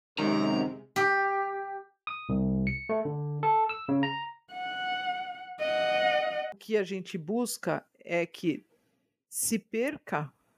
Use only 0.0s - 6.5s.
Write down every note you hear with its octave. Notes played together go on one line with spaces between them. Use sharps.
F#2 C3 D#3 G#3 A#5
G4
D#6
C2
C#7
A3
D3
A4
E6
C#3
A#5
F#5
D#5 F#5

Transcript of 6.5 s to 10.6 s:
que a gente busca é que se perca